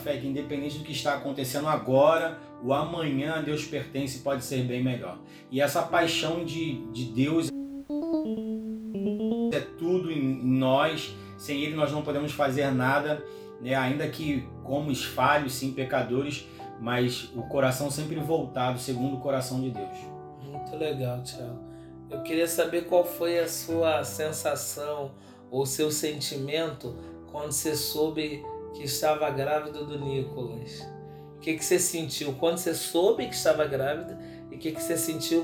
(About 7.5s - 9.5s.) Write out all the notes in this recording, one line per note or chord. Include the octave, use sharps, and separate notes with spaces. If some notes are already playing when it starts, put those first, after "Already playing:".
Already playing: C#4
D4
E4
D#4
A3
A3
G3
G#3
A3
A#3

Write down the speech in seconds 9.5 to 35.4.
é tudo em, nós. Sem Ele nós não podemos fazer nada, né? ainda que como falhos, sim, pecadores, mas o coração sempre voltado segundo o coração de Deus. Muito legal, Tiago. Eu queria saber qual foi a sua sensação ou seu sentimento quando você soube que estava grávida do Nicolas? Que, que você sentiu quando você soube que estava grávida e o que, que você sentiu